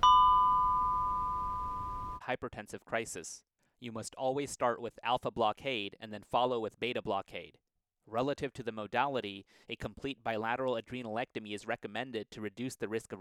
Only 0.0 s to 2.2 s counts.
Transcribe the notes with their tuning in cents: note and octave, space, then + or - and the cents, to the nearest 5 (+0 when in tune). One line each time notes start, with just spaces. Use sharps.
B5 +30 D6 +40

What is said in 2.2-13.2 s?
hypertensive crisis. You must always start with alpha blockade and then follow with beta blockade. Relative to the modality, a complete bilateral adrenalectomy is recommended to reduce the risk of